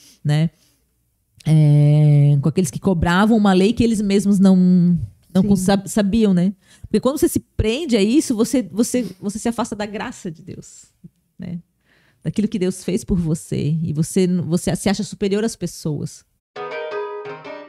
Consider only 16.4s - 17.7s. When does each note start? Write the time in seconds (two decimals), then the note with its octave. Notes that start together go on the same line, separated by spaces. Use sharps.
16.56 D#3 B3 G#4
16.71 D#4 A#4 B4 G5
16.91 D#4 G#4 B4
17.25 D#3 C4
17.45 G3 D4 D#4